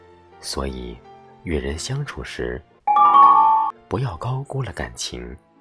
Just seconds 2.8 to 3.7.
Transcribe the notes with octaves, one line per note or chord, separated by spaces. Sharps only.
G#5
D6
B5
C#6
A5